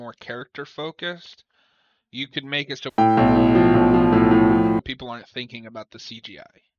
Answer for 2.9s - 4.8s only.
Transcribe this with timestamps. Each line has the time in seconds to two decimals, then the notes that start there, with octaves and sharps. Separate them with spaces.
2.98 A2 G5
3.17 B1
3.36 A2
3.55 F3
3.74 B1
3.94 F3
4.13 A2
4.31 A2
4.51 F3